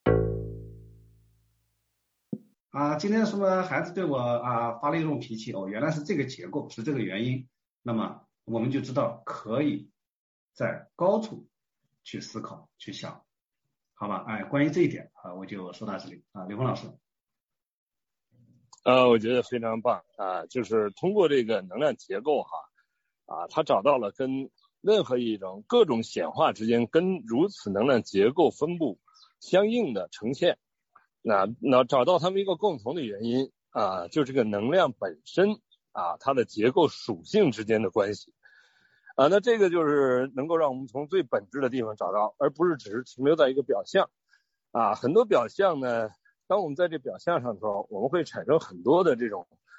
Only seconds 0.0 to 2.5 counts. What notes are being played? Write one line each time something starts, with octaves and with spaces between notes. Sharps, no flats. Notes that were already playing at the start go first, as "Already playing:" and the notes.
A1 C#4 G4 B4 F#5